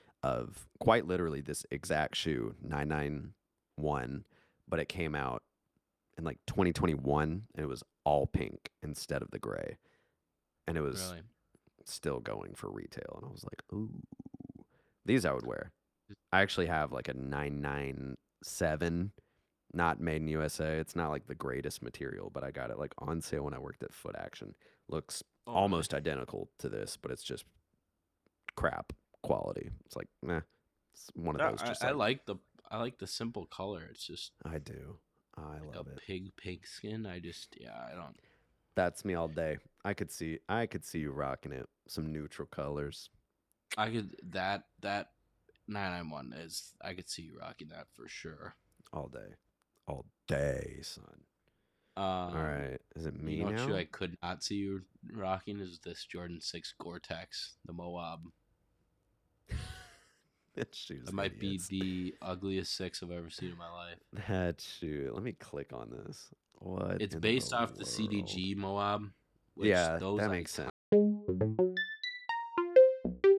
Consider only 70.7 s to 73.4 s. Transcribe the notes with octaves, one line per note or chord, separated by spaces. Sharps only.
G#3
F#2
A2
F#3
A6
B6
A#5
F4
C5
B1
G4